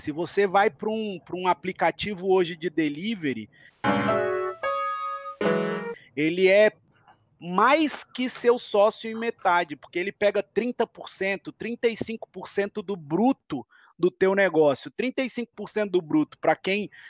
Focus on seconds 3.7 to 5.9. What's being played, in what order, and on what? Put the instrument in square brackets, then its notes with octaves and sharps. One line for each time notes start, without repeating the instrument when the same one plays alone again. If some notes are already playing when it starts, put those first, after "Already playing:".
[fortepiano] C#2 G2 A#2
[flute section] F#4 G#4 D5 [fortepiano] E5
[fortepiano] C#5 [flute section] D#6
[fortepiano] E3 F#3 G#3
[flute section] A#4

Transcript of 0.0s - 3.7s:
Se você vai para um, um aplicativo hoje de delivery,